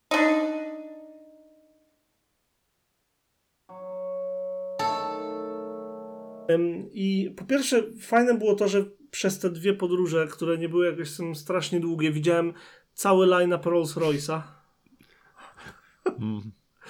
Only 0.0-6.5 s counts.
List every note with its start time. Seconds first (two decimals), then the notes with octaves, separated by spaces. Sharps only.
0.11 D4 D#4
3.69 F#3
4.79 D#3 A3 A4